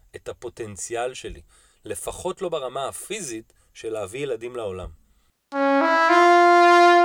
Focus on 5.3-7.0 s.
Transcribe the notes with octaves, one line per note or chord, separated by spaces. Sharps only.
C#4
E4
F4